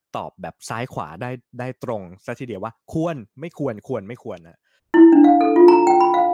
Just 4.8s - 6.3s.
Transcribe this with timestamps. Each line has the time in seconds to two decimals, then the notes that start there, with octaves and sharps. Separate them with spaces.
4.94 E4
5.12 D4
5.24 F5
5.41 A4
5.56 F4
5.68 A#5
5.87 G5
6.00 B5
6.14 F5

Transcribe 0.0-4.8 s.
ตอบแบบซ้ายขวาได้ได้ตรงซะทีเดียวว่าควรไม่ควรควรไม่ควรนะ